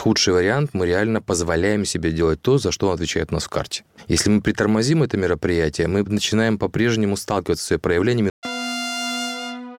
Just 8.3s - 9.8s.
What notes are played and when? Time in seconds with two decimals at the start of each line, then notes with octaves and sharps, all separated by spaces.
8.45 B3 F5